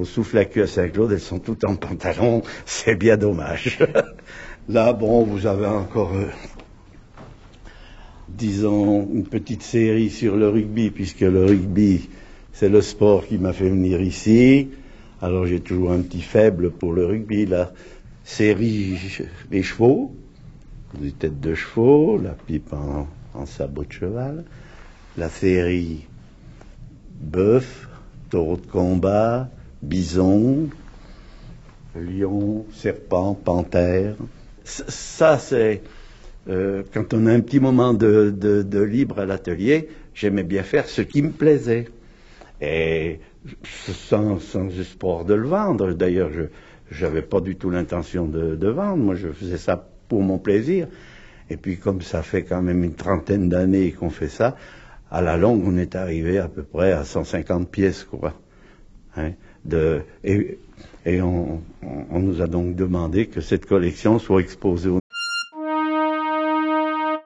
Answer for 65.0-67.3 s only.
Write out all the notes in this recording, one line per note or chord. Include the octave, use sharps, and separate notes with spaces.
F6
D#4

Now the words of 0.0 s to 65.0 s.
souffle à cul à Saint-Claude, elles sont toutes en pantalon, c'est bien dommage. Là, bon, vous avez encore euh, disons, une petite série sur le rugby, puisque le rugby, c'est le sport qui m'a fait venir ici. Alors j'ai toujours un petit faible pour le rugby. La série les chevaux, les têtes de chevaux, la pipe en, sabot de cheval. La série bœuf, taureau de combat, bison, lion, serpent, panthère. Ça, c'est euh, quand on a un petit moment de, libre à l'atelier, j'aimais bien faire ce qui me plaisait. Et sans, espoir de le vendre. D'ailleurs, je n'avais pas du tout l'intention de, vendre. Moi, je faisais ça pour mon plaisir. Et puis, comme ça fait quand même une trentaine d'années qu'on fait ça, à la longue, on est arrivé à peu près à 150 pièces, quoi. Hein, et, on, nous a donc demandé que cette collection soit exposée au